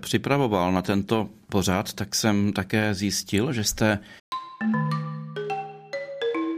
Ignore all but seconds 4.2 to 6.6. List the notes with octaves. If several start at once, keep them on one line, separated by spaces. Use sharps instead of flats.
C6
A3
D#3
D6
G#4
G5
C#5
A#4
E4